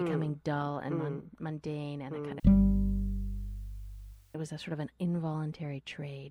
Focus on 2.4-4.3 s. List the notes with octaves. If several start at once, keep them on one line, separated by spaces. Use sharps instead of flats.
G1 G3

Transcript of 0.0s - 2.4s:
becoming dull and mon- Mm. mundane, and it, kind Mm.